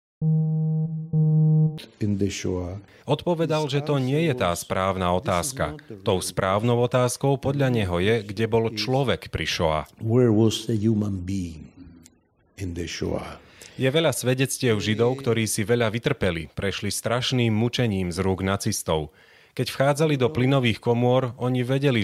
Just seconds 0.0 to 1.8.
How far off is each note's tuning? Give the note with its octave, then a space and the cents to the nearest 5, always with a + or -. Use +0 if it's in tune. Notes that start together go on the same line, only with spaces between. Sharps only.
D#3 +20
D#3 +0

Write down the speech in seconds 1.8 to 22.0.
odpovedal, že to nie je tá správna otázka. Tou správnou otázkou podľa neho je, kde bol človek pri Shoa. Je veľa svedectiev Židov, ktorí si veľa vytrpeli, prešli strašným mučením z rúk nacistov. Keď vchádzali do plynových komôr, oni vedeli,